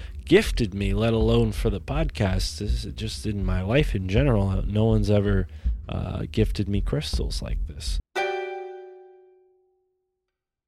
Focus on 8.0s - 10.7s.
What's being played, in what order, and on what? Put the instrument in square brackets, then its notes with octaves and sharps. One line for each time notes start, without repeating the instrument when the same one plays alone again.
[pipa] F#4 G4 D5 G5